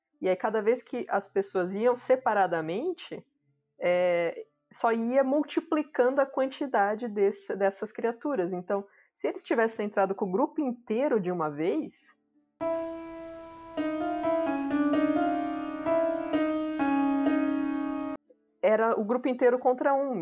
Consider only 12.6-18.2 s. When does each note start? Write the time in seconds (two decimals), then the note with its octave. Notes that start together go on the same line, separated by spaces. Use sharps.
12.61 E4
13.77 D#4
14.00 F4
14.23 E4
14.46 C#4
14.71 D4
14.93 D#4
15.16 F4
15.86 E4
16.33 D#4
16.79 C#4
17.26 D#4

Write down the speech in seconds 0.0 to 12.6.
E aí cada vez que as pessoas iam separadamente, é, só ia multiplicando a quantidade desse, dessas criaturas. Então, se eles tivessem entrado com o grupo inteiro de uma vez,